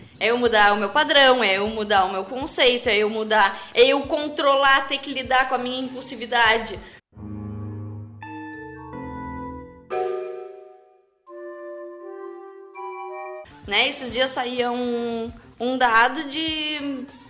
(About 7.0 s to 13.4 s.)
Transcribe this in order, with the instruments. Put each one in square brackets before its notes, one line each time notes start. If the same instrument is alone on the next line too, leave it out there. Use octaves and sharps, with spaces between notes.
[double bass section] D#2 G#2
[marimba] D#4 A#4 [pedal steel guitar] A5
[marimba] D#2 C3 A4
A#5 C#6 G6
[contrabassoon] F1 [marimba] D2 C5 A5 [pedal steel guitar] B4
[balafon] F#4 G4 A#4 C5 D#5 F#5
[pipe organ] F4 [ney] D5
[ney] G4
[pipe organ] F#4 G5 [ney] B5
[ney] D#5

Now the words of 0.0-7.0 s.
É eu mudar o meu padrão, é eu mudar o meu conceito, é eu mudar, é eu controlar, ter que lidar com a minha impulsividade.